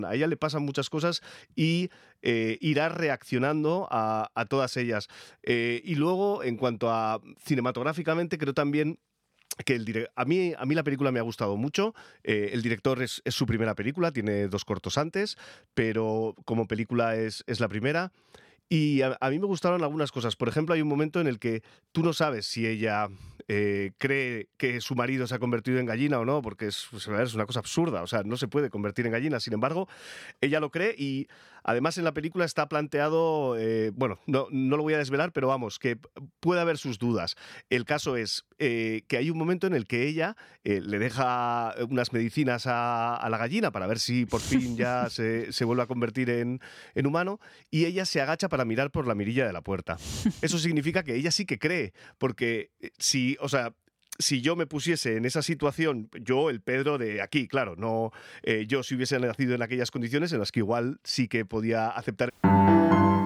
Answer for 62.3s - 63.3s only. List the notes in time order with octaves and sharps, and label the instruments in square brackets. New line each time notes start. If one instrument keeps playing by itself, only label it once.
[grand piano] G2
E3
G2 C6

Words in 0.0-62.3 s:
A ella le pasan muchas cosas y eh, irá reaccionando a, a todas ellas. Eh, y luego, en cuanto a cinematográficamente, creo también que el a mí a mí la película me ha gustado mucho. Eh, el director es, es su primera película tiene dos cortos antes pero como película es, es la primera y a, a mí me gustaron algunas cosas. Por ejemplo, hay un momento en el que tú no sabes si ella eh, cree que su marido se ha convertido en gallina o no, porque es, pues, es una cosa absurda. O sea, no se puede convertir en gallina. Sin embargo, ella lo cree y además en la película está planteado, eh, bueno, no, no lo voy a desvelar, pero vamos, que puede haber sus dudas. El caso es eh, que hay un momento en el que ella le deja unas medicinas a, a la gallina para ver si por fin ya se, se vuelve a convertir en, en humano y ella se agacha para mirar por la mirilla de la puerta. Eso significa que ella sí que cree, porque eh, si, o sea, si yo me pusiese en esa situación, yo, el Pedro de aquí, claro, no eh, yo si hubiese nacido en aquellas condiciones en las que igual sí que podía aceptar